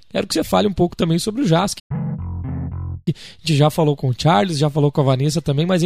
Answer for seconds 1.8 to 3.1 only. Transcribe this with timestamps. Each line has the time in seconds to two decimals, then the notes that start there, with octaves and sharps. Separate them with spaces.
1.91 C#3 E3 G#3
2.19 F1
2.44 E2 C3
2.72 F1